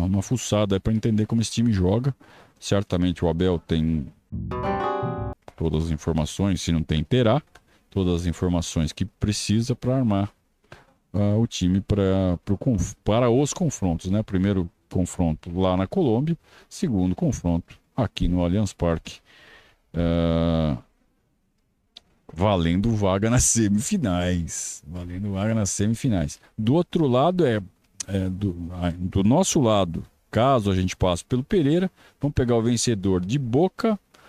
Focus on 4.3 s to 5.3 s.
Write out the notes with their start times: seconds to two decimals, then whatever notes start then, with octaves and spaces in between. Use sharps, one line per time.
4.32 C2 F2 A2
4.51 B2
4.63 G3 C4 D4
4.80 F#4 G#4
5.02 B2 E3 A#3
5.18 B1 G#2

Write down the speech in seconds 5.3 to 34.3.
todas as informações, se não tem, terá todas as informações que precisa para armar uh, o time pra, pro, para os confrontos. Né? Primeiro confronto lá na Colômbia, segundo confronto aqui no Allianz Parque. Uh, valendo vaga nas semifinais. Valendo vaga nas semifinais. Do outro lado é, é do, do nosso lado, caso a gente passe pelo Pereira, vamos pegar o vencedor de Boca